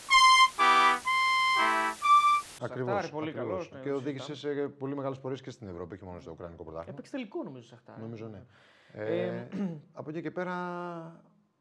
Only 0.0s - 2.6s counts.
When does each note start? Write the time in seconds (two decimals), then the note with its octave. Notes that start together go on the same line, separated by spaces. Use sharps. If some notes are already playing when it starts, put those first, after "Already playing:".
0.11 C6
0.59 B3 E4 G4 D6
1.07 C6
1.55 A3 E4 G4
2.03 D6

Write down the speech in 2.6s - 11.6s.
Ακριβώς, Σαχτάρ, πολύ Ναι, ακριβώς. καλός. και οδήγησε σε πολύ μεγάλες πορείες και στην Ευρώπη, όχι μόνο στο Ουκρανικό πρωτάθλημα. Έπαιξε τελικό νομίζω Σαχτάρ. Νομίζω ναι. Ε, από εκεί και πέρα.